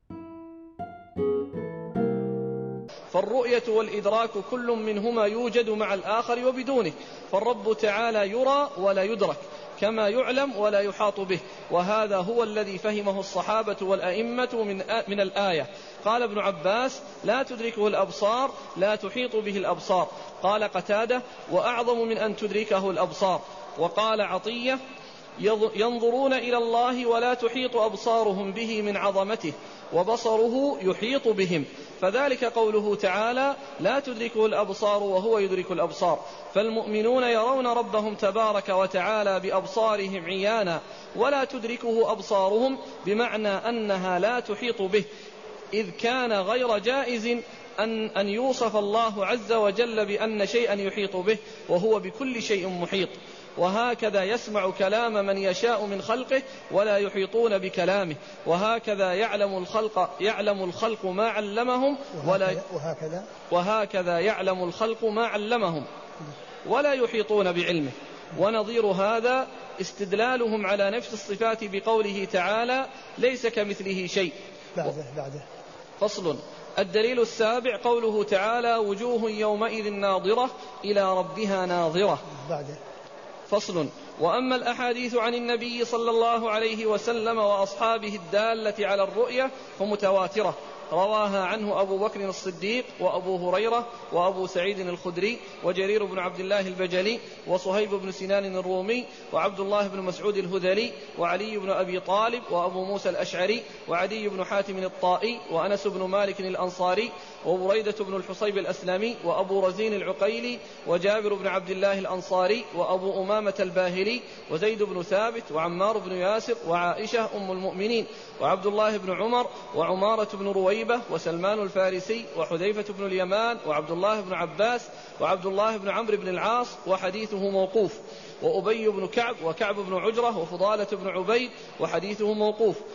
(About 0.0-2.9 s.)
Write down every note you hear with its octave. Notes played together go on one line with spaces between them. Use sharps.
E4
F5
B3 C#4 G#4
E3 A3 A4
C3 G3 A#3 E4 A#4 F5